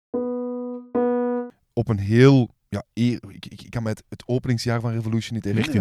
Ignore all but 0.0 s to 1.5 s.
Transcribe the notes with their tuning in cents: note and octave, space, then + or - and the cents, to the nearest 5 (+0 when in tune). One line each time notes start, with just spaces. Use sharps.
B3 -5
B3 -20